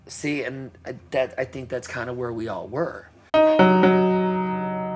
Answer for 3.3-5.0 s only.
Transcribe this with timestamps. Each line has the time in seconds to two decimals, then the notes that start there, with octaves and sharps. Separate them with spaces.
3.34 D#4
3.59 F#3
3.83 F#3